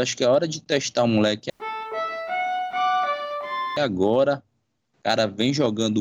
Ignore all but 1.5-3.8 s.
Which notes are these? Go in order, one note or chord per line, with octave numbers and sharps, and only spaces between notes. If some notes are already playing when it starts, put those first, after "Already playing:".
A4
E5
F#5
F#5 D6
D5
C6 A6